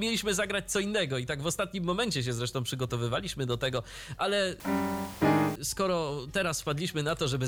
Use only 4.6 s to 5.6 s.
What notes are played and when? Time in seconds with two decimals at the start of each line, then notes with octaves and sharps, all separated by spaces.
4.65 F#2 G3
5.21 A2 D#3 G#3 D4 D#4 G#4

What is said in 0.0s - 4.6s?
mieliśmy zagrać co innego i tak w ostatnim momencie się zresztą przygotowywaliśmy do tego, ale